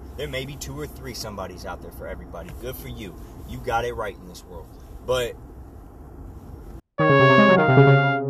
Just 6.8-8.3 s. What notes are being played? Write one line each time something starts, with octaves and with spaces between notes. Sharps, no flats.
D#3 C#5
C#3
C3
C3
G#3
F#3
D#3 F5
C3
C#3
C#3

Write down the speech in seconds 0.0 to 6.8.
There may be two or three somebodies out there for everybody. Good for you. You got it right in this world. But